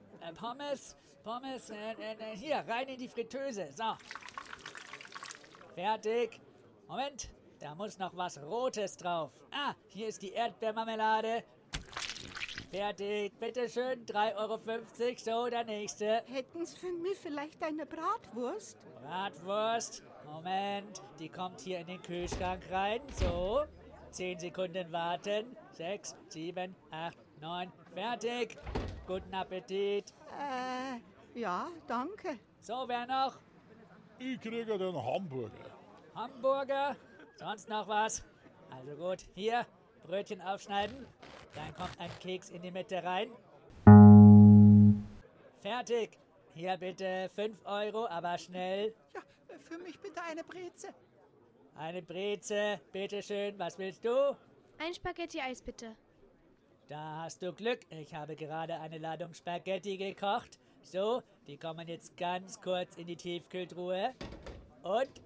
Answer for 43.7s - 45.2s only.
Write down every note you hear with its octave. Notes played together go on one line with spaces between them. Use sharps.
G#2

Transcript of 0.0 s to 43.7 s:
Äh, Pommes, Pommes, äh, äh, hier, rein in die Fritteuse. So. Fertig. Moment, da muss noch was Rotes drauf. Ah, hier ist die Erdbeermarmelade. Fertig, bitteschön, 3,50 Euro. So, der nächste. Hätten Sie für mich vielleicht eine Bratwurst? Bratwurst. Moment, die kommt hier in den Kühlschrank rein. So. 10 Sekunden warten. 6, 7, 8, 9. Fertig. Guten Appetit. Äh, ja, danke. So, wer noch? Ich kriege den Hamburger. Hamburger. Sonst noch was? Also gut, hier, Brötchen aufschneiden. Dann kommt ein Keks in die Mitte rein.